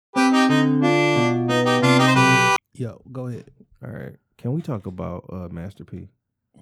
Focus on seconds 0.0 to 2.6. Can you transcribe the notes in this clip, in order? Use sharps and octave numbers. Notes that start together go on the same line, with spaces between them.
C4 G4 B4
D#4 G4
D3 D#4
D4 F4
B2
B3 D#4
D#4 G4
C3 D4 F4
D#4 G4
C5
B1 G4 B4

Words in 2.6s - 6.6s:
yo, go ahead. All right, can we talk about uh, Master P?